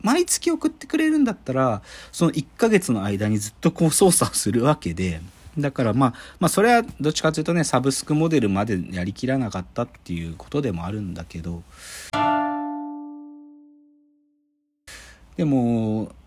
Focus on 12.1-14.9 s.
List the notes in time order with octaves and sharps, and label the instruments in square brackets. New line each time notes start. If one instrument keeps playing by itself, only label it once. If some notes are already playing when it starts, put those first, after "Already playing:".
[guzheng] D4 D5 E5 F5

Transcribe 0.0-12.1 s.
毎月送ってくれるんだったら その1ヶ月の間にずっとこう操作をするわけで。だからまあ、まあそれはどっちかというとね、サブスクモデルまでやりきらなかったっていうことでもあるんだけど、